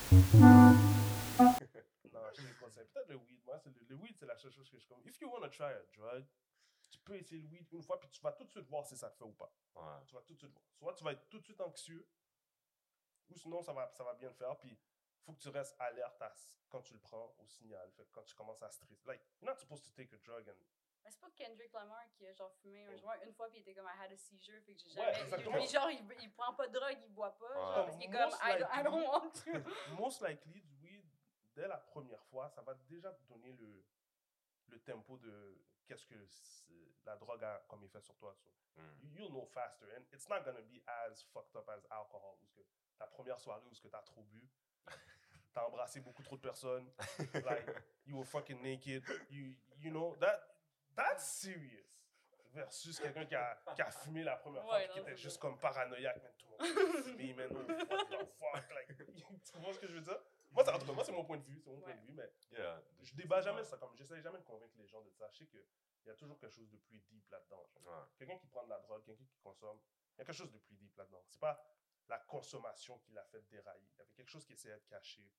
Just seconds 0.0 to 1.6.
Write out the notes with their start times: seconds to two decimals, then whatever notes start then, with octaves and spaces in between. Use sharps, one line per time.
0.11 F#2
0.33 A2
0.38 G#2 B3 D4
1.39 B3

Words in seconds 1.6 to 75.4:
Non, je te conseille. Peut-être le weed. Moi, c'est le, le weed, c'est la seule chose que je comme. If you want to try a drug, tu peux essayer le weed une fois, puis tu vas tout de suite voir si ça te fait ou pas. Ouais. Tu vas tout de suite voir. Soit tu vas être tout de suite anxieux, ou sinon ça va, ça va bien le faire. Puis faut que tu restes alerte à, quand tu le prends au signal. Fait que quand tu commences à stresser. Like, you're not supposed to take a drug and. Mais c'est pas Kendrick Lamar qui a genre fumé un Oh. joint une fois puis il était comme I had a seizure fait que j'ai jamais genre il, il prend pas de drogue il boit pas genre, parce qu'il est comme Most I, don't- I don't likely. want to Most likely, du weed, dès la première fois, ça va déjà te donner le, le tempo de qu'est-ce que la drogue a comme effet sur toi. So, Mm. you'll know faster. And it's not gonna be as fucked up as alcohol. Parce que ta première soirée où ce que t'as trop bu, t'as embrassé beaucoup trop de personnes, like you were fucking naked, you you know that that's serious. Versus quelqu'un qui a, qui a fumé la première fois Ouais, puis qui non, était juste comme paranoïaque, man, tout le monde fumé, man, what the fuck, like, tu comprends ce que je veux dire? Moi, ça, en tout cas, moi, c'est mon point de vue, c'est mon point de vue, mais Yeah. je débat jamais ça, comme j'essaie jamais de convaincre les gens de ça. Je sais qu'il y a toujours quelque chose de plus deep là-dedans. Ouais. Quelqu'un qui prend de la drogue, quelqu'un qui consomme, il y a quelque chose de plus deep là-dedans. C'est pas la consommation qui l'a fait dérailler. Il y avait quelque chose qui essayait de cacher.